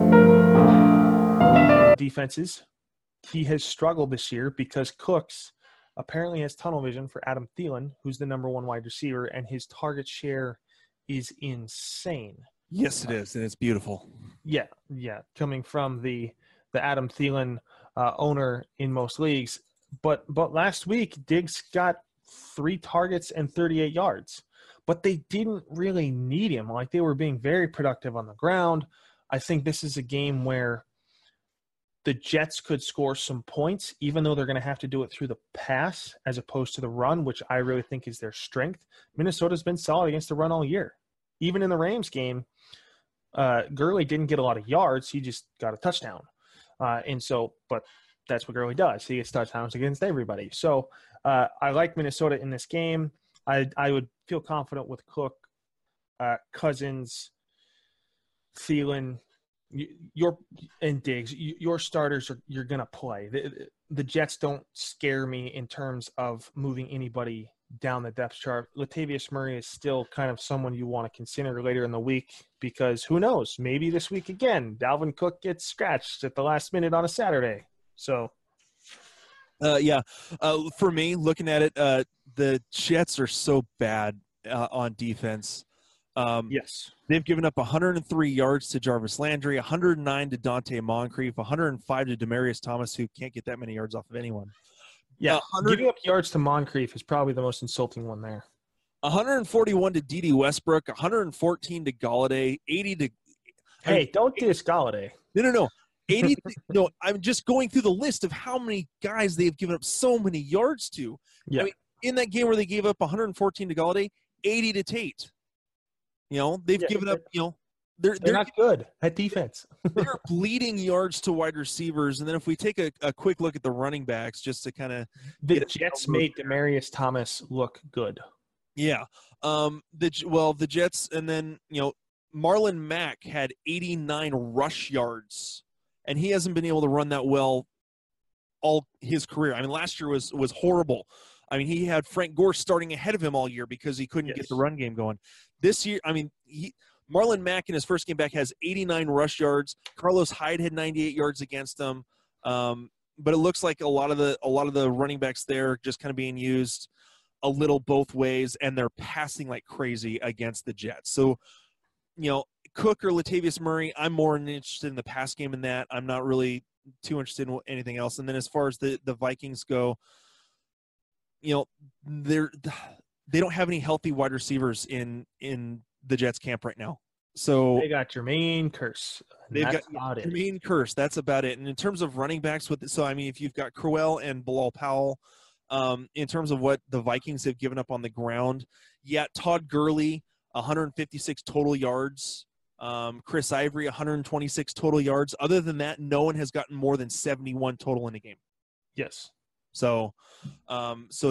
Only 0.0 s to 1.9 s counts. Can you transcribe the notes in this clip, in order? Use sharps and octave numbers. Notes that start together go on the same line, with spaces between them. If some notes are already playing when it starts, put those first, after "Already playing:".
Already playing: G2 F3 A3
A#4
A#1 A#2 A3
E1 E2 D3 F5
E5
D5